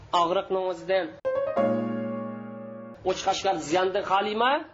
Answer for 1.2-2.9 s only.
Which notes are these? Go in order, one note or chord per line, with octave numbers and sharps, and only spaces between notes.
C5
C#5
D#5
A#2 G#3 D#4 C#5 F5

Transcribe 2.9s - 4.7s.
o'chqashgan ziyondan xolima